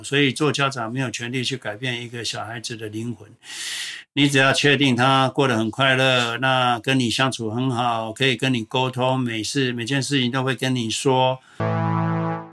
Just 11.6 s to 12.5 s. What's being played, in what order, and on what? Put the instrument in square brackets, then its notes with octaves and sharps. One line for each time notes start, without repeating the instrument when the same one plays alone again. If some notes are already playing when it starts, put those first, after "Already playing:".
Already playing: [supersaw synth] A2 E3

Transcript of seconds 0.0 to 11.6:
所以做家长没有权利去改变一个小孩子的灵魂。你只要确定他过得很快乐，那跟你相处很好，可以跟你沟通，每事每件事情都会跟你说，